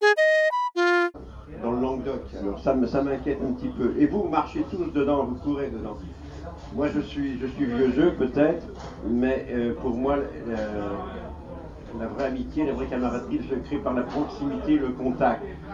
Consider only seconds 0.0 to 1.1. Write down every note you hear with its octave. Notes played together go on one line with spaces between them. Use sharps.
G#4
D#5
B5
F4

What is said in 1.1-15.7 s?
dans le Languedoc. Alors ça, ça m'inquiète un petit peu. Et vous, vous marchez tous dedans, vous courez dedans. Moi, je suis, je suis vieux jeu peut-être, mais euh, pour moi, la vraie amitié, la vraie camaraderie se crée par la proximité, le contact.